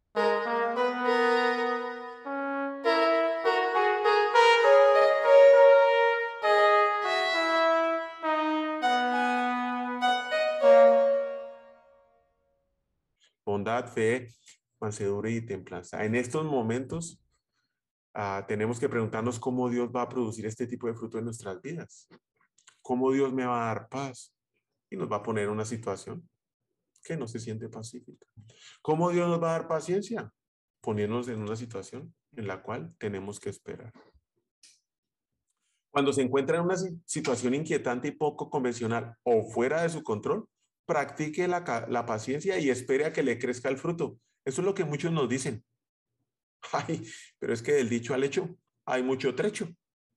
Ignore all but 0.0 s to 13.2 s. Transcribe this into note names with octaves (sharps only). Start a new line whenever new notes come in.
G#3 A#4
A#3
B3 B4
A#4
C#4
E4 A#4
F#4 A#4
F#4 G#4
G#4 A#4
A#4 B4
G#4 C#5
D#5
A#4 C#5
A#4
G#4 D#5
F#4 E5
E4
D#4
B3 F#5
G#5
F#5
D#5
A#3 C#5